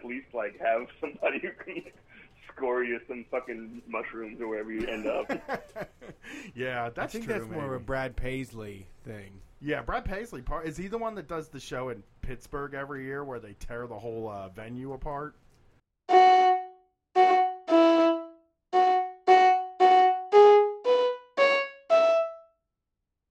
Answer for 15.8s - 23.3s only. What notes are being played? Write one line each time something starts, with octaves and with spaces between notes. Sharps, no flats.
F#4
F#4
E4
F#4
F#4
F#4
G#4
B4
C#5
E5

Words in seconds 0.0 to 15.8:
least like have somebody who can score you some fucking mushrooms or wherever you end up. yeah, I that's think true, that's more of a. Brad Paisley thing. Yeah, Brad Paisley. Part is he the one that does the show in Pittsburgh every year where they tear the whole uh, venue apart?